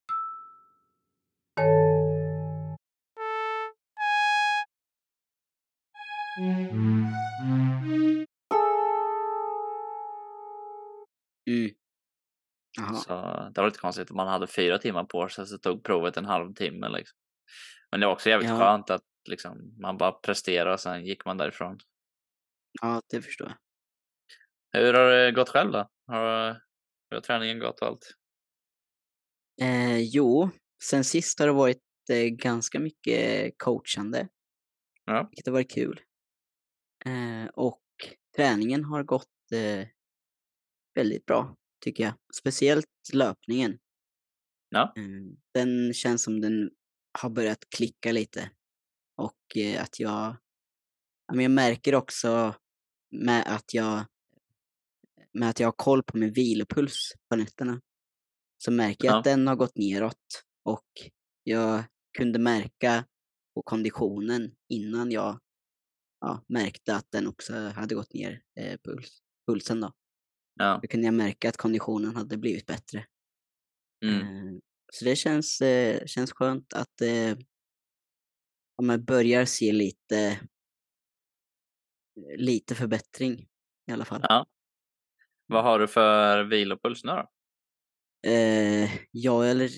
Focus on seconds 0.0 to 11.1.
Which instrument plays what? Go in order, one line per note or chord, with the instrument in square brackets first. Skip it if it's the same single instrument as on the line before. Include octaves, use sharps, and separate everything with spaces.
[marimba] E6
[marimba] G2 D#3 C#5 [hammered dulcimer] A4 G#5 A5
[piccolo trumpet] A4
G#5
[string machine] G#5
F#3
A2
F#5
C3
D#4
[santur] G#4 A4 E6